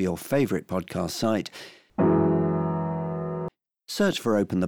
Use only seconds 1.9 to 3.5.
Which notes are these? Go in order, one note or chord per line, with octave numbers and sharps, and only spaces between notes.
F#2 E3 G#3